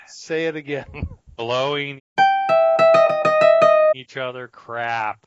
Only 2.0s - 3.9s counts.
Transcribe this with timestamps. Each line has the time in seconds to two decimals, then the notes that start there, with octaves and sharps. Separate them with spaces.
2.18 G5
2.49 E5
2.79 E5
2.94 D#5
3.09 D#5
3.25 D#5
3.41 E5
3.62 D#5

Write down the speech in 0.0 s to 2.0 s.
say it again. Blowing